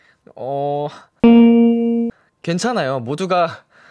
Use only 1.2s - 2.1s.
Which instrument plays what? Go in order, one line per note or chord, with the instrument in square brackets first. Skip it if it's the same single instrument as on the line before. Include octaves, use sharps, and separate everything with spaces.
[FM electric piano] A#3